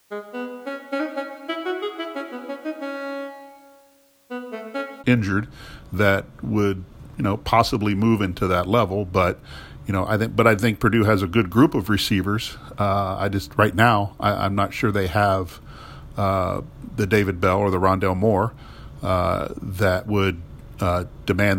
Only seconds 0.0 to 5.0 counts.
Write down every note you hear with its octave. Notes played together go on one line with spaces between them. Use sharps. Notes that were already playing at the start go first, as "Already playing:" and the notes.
G#3
B3
C#4
C#4
D#4
C#4
E4
F#4
G#4
E4
C#4
B3
C#4
D#4
C#4
B3
A3
C#4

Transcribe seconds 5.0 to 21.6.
injured that would you know possibly move into that level, but. You know, I think, but I think Purdue has a good group of receivers. Uh, I just right now, I, am not sure they have uh, the David Bell or the Rondale Moore uh, that would uh, demand